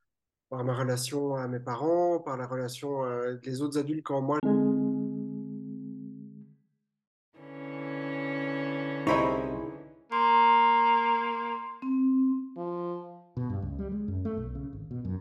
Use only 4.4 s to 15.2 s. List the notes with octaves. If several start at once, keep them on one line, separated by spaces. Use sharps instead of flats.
D3 G#3 C4
D3 E3 C#4
C2 D#4 E4 G#4 C5 D#5 B5 C#6
A#3 C6
C4
F3
B2
G2
C#2
G3
G#3
F#2
A3
B1
C#3
G#1
B2
F#2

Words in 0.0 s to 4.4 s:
par ma relation à mes parents, par la relation euh, les autres adultes quand moi